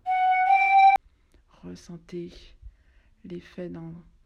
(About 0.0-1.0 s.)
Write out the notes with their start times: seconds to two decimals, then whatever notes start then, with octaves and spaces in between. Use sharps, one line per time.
0.07 F#5
0.47 G5